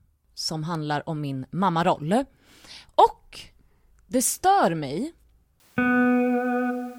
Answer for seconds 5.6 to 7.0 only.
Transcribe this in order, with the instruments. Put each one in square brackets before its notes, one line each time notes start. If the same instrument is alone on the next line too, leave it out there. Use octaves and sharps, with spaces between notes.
[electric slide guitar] B3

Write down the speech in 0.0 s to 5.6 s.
som handlar om min mammaroll. Och det stör mig